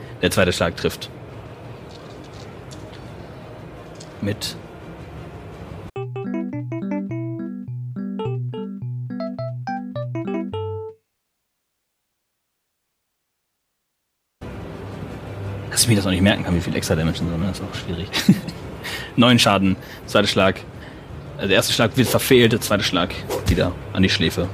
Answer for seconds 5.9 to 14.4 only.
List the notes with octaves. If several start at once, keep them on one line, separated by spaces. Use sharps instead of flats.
B2 G4
G4
G3 B3
E4
B2 D4
E4
G3 B3
D4
B2 E4
G3 B3
B2
G3 B3
A4
B2 G4
G3 B3 A4
B2
G3 B3
E5
B2 E5
G3 B3 G5
B2 D5
E4
G3 B3 G4
E4
G2 A4